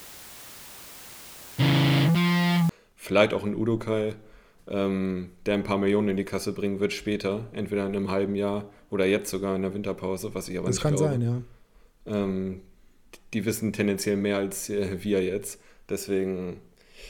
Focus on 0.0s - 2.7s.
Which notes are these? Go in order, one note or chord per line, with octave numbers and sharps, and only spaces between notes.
C#3 E3
F3